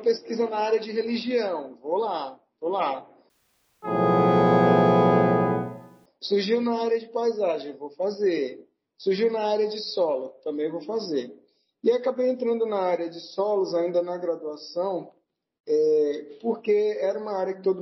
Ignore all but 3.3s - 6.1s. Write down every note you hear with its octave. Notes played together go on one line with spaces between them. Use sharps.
B1 A2 F3 B3 E4 G#4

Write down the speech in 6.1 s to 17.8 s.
Surgiu na área de paisagem, vou fazer. Surgiu na área de solo, também vou fazer. E acabei entrando na área de solos ainda na graduação, é, porque era uma área que todo